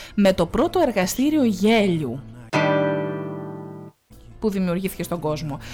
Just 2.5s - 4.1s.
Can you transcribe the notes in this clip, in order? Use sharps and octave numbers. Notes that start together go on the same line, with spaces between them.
A2 D#3 G3 D4 G4 B4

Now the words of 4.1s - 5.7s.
που δημιουργήθηκε στον κόσμο.